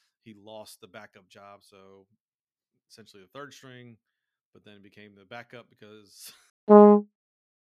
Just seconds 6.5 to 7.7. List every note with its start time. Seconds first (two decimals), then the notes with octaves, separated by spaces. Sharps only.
6.69 G#3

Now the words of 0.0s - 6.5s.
he lost the backup job. So essentially the third string, but then became the backup because